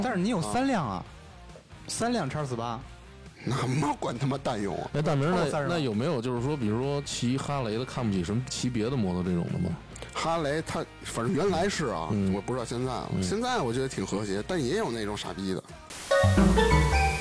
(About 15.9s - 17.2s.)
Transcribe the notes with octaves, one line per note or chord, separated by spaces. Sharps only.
C#5 D#5 F#5 A#6
G2
A#1 G#2 E3 F3 G3
A3 A4 A#4 A6
C#2 D#3 B5 C#7
D2 G5 D7 D#7